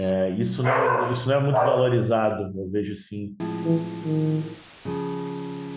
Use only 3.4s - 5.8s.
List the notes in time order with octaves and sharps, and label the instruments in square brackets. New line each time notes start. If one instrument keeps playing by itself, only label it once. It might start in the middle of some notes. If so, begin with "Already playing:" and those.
Already playing: [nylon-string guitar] A2 F3 G#3 C4 E4
[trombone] E3
D#3
[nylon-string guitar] C#3 F3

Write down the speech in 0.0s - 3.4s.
É, isso, não, isso não é muito valorizado, eu vejo assim.